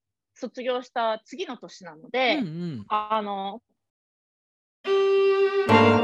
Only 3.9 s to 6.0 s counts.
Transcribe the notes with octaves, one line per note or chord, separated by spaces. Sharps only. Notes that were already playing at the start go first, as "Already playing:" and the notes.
G4
G#2 A3 A#3 D4 F5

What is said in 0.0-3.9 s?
卒業した次の年なので、うんうんあの、